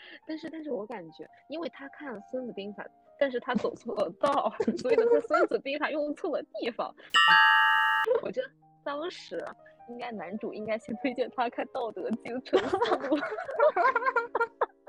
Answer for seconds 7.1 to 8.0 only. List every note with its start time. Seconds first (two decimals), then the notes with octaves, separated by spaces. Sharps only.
7.14 D6 E6 A6 A#6 F7 F#7
7.28 A5 D#6 G6 G#6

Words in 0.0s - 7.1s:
但是但是我感觉，因为他看了《孙子兵法》，但是他走错了道，所以呢，他《孙子兵法》用错了地方。